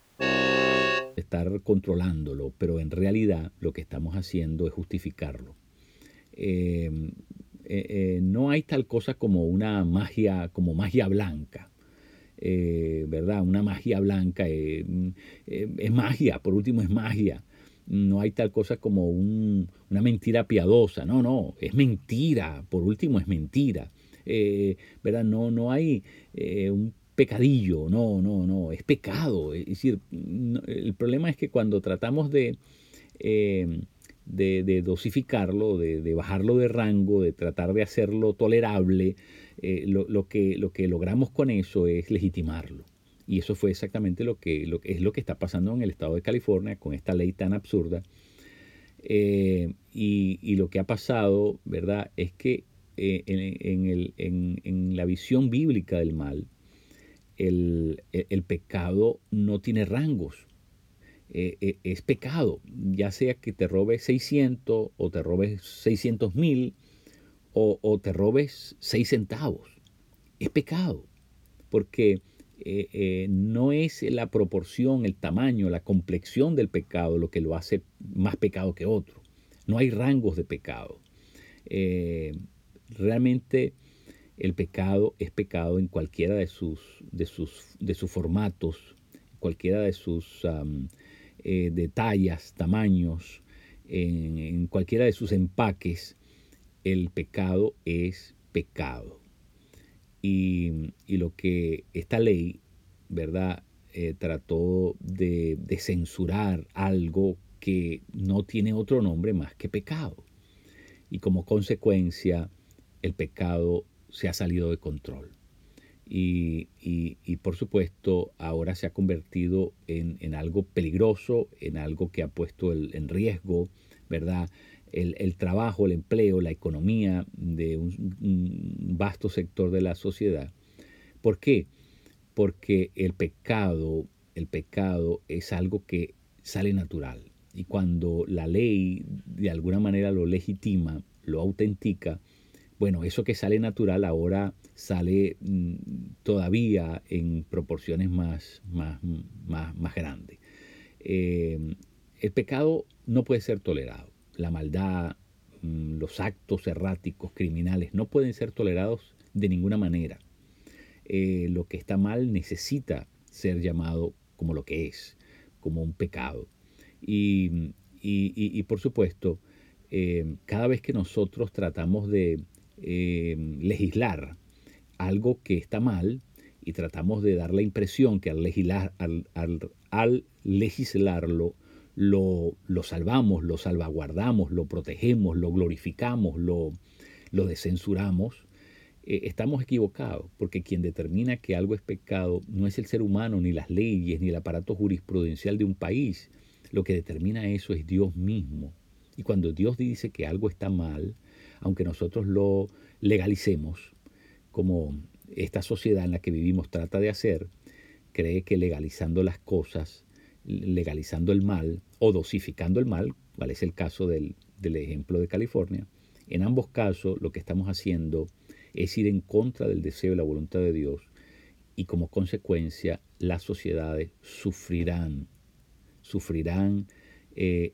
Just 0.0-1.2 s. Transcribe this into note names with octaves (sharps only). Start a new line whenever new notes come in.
C2 C3 F#4 C#5 A5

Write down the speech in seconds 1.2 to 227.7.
estar controlándolo, pero en realidad lo que estamos haciendo es justificarlo. Eh, eh, no hay tal cosa como una magia, como magia blanca. ¿Verdad? Una magia blanca es magia, por último es magia. No hay tal cosa como una mentira piadosa. No, no, es mentira, por último es mentira. ¿Verdad? No, no hay un pecadillo, no, no, no, es pecado. Es decir, el problema es que cuando tratamos de de, dosificarlo, de, bajarlo de rango, de tratar de hacerlo tolerable, eh, lo, que, lo que logramos con eso es legitimarlo. Y eso fue exactamente lo que, lo, es lo que está pasando en el estado de California con esta ley tan absurda. Eh, y, lo que ha pasado, ¿verdad?, es que eh, en, la visión bíblica del mal, el, el pecado no tiene rangos. Eh, eh, es pecado, ya sea que te robes 600 o te robes 600 mil o, te robes 6 centavos. Es pecado, porque eh, no es la proporción, el tamaño, la complexión del pecado lo que lo hace más pecado que otro. No hay rangos de pecado. realmente el pecado es pecado en cualquiera de sus, de sus, de sus formatos, cualquiera de sus eh, de tallas, tamaños, en, cualquiera de sus empaques, el pecado es pecado. Y, lo que esta ley, ¿verdad? Eh, trató de, de, censurar algo que no tiene otro nombre más que pecado. Y como consecuencia, el pecado se ha salido de control. y, por supuesto ahora se ha convertido en, algo peligroso, en algo que ha puesto en riesgo, ¿verdad? El, trabajo, el empleo, la economía de un, vasto sector de la sociedad. ¿Por qué? Porque el pecado, el pecado es algo que sale natural. Y cuando la ley de alguna manera lo legitima, lo autentica, bueno, eso que sale natural ahora sale mm, todavía en proporciones más, más, más, grandes. Eh, el pecado no puede ser tolerado. La maldad, mm, los actos erráticos, criminales, no pueden ser tolerados de ninguna manera. Eh, lo que está mal necesita ser llamado como lo que es, como un pecado. Y, por supuesto, eh, cada vez que nosotros tratamos de eh, legislar algo que está mal y tratamos de dar la impresión que al, legislar, al, legislarlo lo, lo, salvamos, lo salvaguardamos, lo protegemos, lo glorificamos, lo, lo descensuramos, eh, estamos equivocados, porque quien determina que algo es pecado no es el ser humano, ni las leyes, ni el aparato jurisprudencial de un país. Lo que determina eso es Dios mismo. Y cuando Dios dice que algo está mal, aunque nosotros lo legalicemos, como esta sociedad en la que vivimos trata de hacer, cree que legalizando las cosas, legalizando el mal o dosificando el mal, cual es el caso del, ejemplo de California, en ambos casos lo que estamos haciendo es ir en contra del deseo y la voluntad de Dios y como consecuencia las sociedades sufrirán, sufrirán eh,